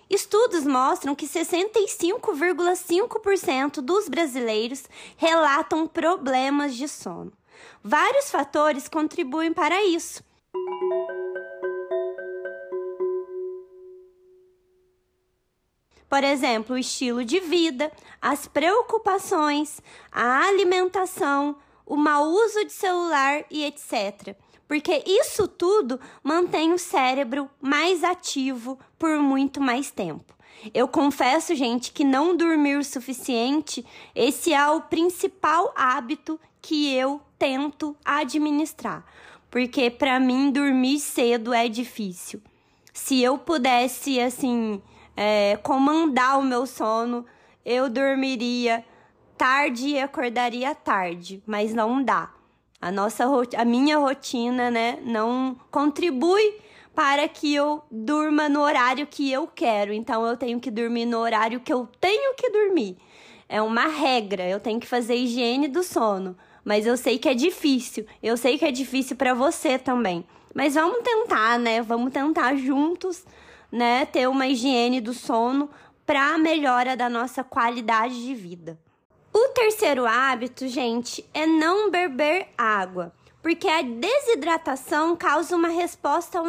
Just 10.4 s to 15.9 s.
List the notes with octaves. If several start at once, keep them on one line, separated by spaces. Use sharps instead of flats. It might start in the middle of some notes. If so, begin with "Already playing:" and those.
F#4 B5
G#5
B5
F#4
E5
C#5
C#5
F#4 C#5
F#4 E5
C#5
C#5
F#4
F#4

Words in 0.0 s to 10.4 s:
Estudos mostram que 65,5% dos brasileiros relatam problemas de sono. Vários fatores contribuem para isso.